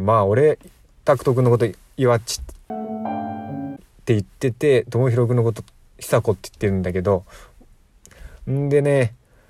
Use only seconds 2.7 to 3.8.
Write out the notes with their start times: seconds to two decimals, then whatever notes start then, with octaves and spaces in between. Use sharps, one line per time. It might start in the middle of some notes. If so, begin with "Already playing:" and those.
Already playing: A3 E5 F#5
2.84 A3
3.05 D4 F5 G5
3.27 D4
3.48 C#3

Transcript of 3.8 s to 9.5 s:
て言ってて、ともひろくんのこと、久子って言ってるんだけど、んでね、